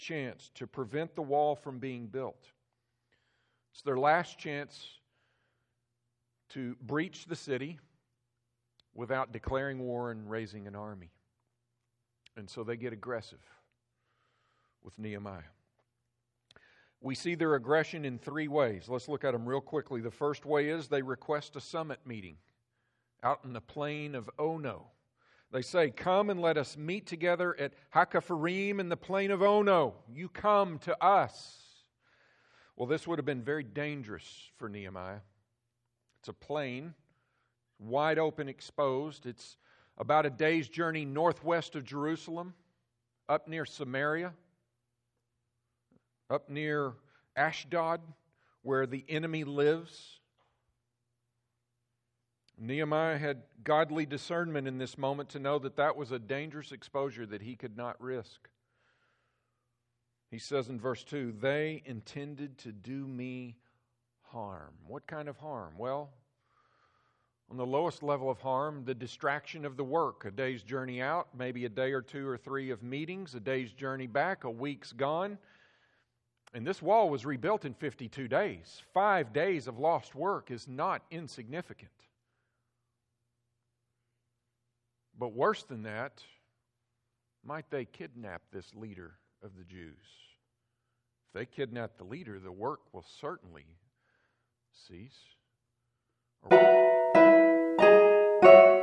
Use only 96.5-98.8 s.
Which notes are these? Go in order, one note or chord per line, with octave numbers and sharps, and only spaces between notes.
F#4 B4 E5 A#5
E4 B4 E5
G#4 D#5 A#5
F#4 C#5 E5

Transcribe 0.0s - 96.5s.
chance to prevent the wall from being built. It's their last chance to breach the city without declaring war and raising an army. And so they get aggressive with Nehemiah. We see their aggression in three ways. Let's look at them real quickly. The first way is they request a summit meeting out in the plain of Ono. They say, Come and let us meet together at Hakkephirim in the plain of Ono. You come to us. Well, this would have been very dangerous for Nehemiah. It's a plain, wide open, exposed. It's about a day's journey northwest of Jerusalem, up near Samaria, up near Ashdod, where the enemy lives. Nehemiah had godly discernment in this moment to know that that was a dangerous exposure that he could not risk. He says in verse 2 They intended to do me harm. What kind of harm? Well, on the lowest level of harm, the distraction of the work. A day's journey out, maybe a day or two or three of meetings, a day's journey back, a week's gone. And this wall was rebuilt in 52 days. Five days of lost work is not insignificant. But worse than that, might they kidnap this leader of the Jews? If they kidnap the leader, the work will certainly cease. Or